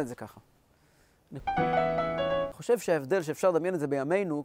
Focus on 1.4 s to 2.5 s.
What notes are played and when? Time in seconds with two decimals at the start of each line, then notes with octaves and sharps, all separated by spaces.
1.47 G5
1.57 E3 B3 E4 F#5
1.73 F#5
1.77 E5
1.98 E5
2.18 C#5
2.30 C#5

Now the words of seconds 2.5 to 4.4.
חושב שההבדל שאפשר לדמיין את זה בימינו,